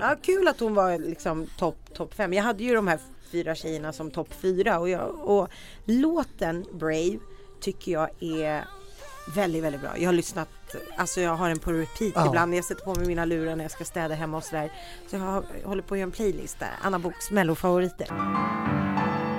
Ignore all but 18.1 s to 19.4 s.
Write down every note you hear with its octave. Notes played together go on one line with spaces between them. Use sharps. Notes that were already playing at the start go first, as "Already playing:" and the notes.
Already playing: G2 E3
D6
A2 E3 C6
G2 D3
A2 E3 A5